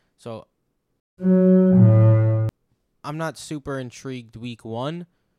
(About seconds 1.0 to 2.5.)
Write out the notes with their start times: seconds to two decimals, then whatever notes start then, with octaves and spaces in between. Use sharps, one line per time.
1.22 F#3
1.76 A2